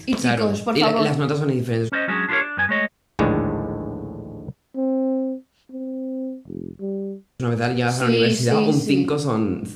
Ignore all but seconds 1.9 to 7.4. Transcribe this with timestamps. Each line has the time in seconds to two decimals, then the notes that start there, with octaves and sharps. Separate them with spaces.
1.92 C#4 C5 D5 D#5
2.08 F#3 G#3 C#4 D4 F#4 G#4
2.29 D4 F4 G4 A4 A#4 C#5
2.41 D4
2.57 F#2 B3 G#5
2.69 G#3 A3 C#5 D#5
3.19 A#1 D#2 A2 D3 G#3
4.76 C4
5.71 C4
6.45 F1
6.80 G3